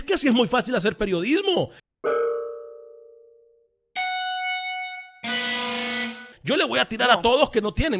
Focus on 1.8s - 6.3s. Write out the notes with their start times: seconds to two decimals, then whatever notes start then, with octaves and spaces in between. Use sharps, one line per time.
2.04 G4 A4 A#4 C5 D5 D6
3.97 F#5
5.24 A#3 B4